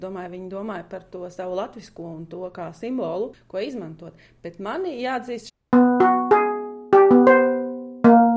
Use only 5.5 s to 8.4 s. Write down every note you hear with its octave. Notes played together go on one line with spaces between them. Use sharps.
B3
F#4
G#4
G4
B3
C5
A#3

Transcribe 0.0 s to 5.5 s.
domāju, viņi domāja par to savu latvisko un to kā simbolu, ko izmantot. Bet mani jāatzīst